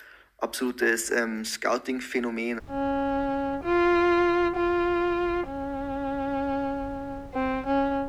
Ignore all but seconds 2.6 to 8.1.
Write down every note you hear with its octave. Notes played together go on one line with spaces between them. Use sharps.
C#4
F4
F4
C#4
C4
C#4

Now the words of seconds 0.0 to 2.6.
Absolutes ähm, Scouting-Phänomen.